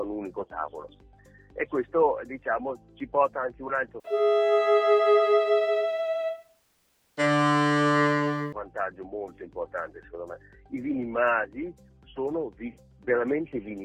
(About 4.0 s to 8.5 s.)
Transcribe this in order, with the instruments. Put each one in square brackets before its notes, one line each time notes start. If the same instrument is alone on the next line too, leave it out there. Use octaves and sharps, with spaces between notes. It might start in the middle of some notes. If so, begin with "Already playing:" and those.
[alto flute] G#4 [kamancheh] E5
[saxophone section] D3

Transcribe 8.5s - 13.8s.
vantaggio molto importante secondo me. I vini masi sono vi, veramente vini